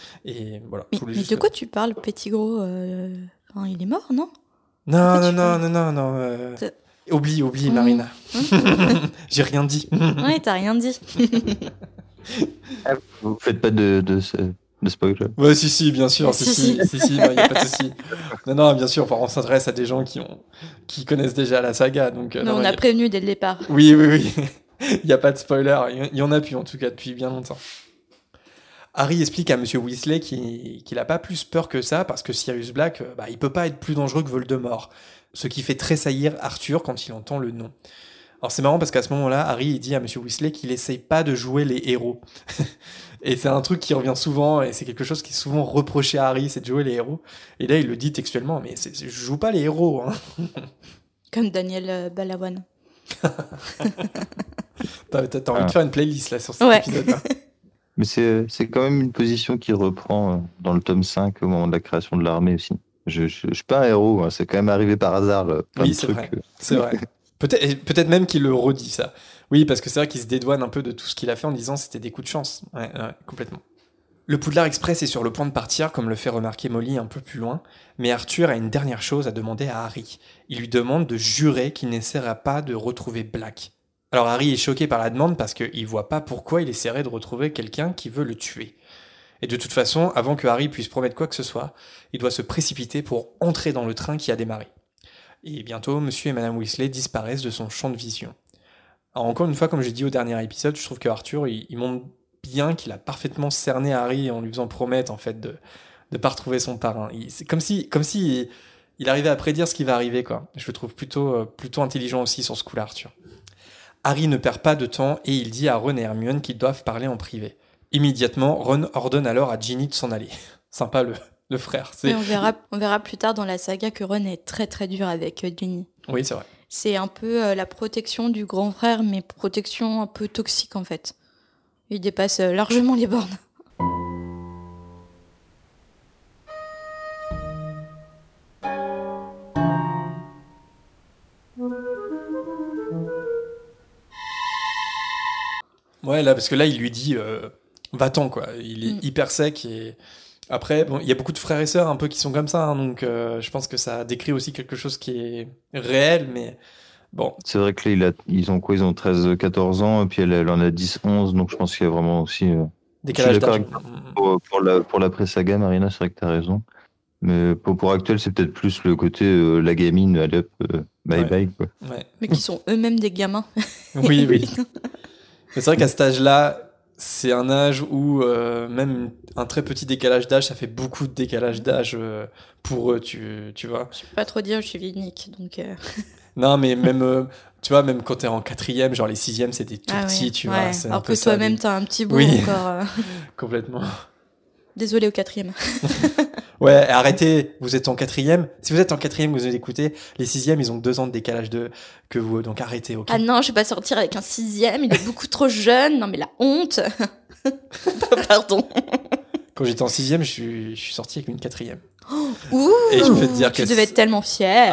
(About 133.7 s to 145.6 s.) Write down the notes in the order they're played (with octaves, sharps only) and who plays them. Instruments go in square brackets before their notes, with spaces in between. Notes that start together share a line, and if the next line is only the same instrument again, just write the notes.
[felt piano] F2 B5
[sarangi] D#5
[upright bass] D#3
[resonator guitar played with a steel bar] F#2 C#4 G#5 [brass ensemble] G3
[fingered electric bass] C#3 E3 [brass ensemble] F3 A#5 [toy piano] D4 E5 [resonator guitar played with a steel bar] F#4
[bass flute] B3
B4
B4
G#4
D#4
C5
E4
D#4
A4
E3
B4
A#4
[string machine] A5 B5 C6 A#6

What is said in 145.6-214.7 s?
Ouais, là, parce que là, il lui dit va-t'en, quoi. Il est Mm. hyper sec et. Après, bon, il y a beaucoup de frères et sœurs un peu qui sont comme ça, hein, donc je pense que ça décrit aussi quelque chose qui est réel, mais bon. C'est vrai que là, il a, ils ont quoi? Ils ont 13-14 ans, et puis elle, elle en a 10-11, donc je pense qu'il y a vraiment aussi. euh, Décalage d'âge. avec Pour, pour la, pour l'après-saga, Marina, c'est vrai que t'as raison. Mais pour, pour actuel, c'est peut-être plus le côté euh, la gamine, allez hop, euh, bye Ouais. bye. Quoi. Ouais. Mais qui sont eux-mêmes des gamins. Oui, oui. Mais c'est vrai qu'à cet âge-là, c'est un âge où euh, même un très petit décalage d'âge, ça fait beaucoup de décalage d'âge euh, pour eux, tu, tu vois. Je peux pas trop dire, je suis unique, donc. euh, Non, mais même, euh, tu vois, même quand t'es en quatrième, genre les sixièmes, c'était tout ah petit, ouais, tu ouais. vois. c'est un Alors que toi-même, t'as un petit bout Oui. encore. euh. Complètement. Désolé au quatrième. Ouais, arrêtez, vous êtes en quatrième. Si vous êtes en quatrième, vous écoutez, les sixièmes, ils ont deux ans de décalage de que vous, donc arrêtez, ok Ah non, je vais pas sortir avec un sixième, il est beaucoup trop jeune. Non mais la honte. Pardon. Quand j'étais en sixième, je suis, je suis sorti avec une quatrième. Ouh. Et je peux te dire tu que devais être tellement fier.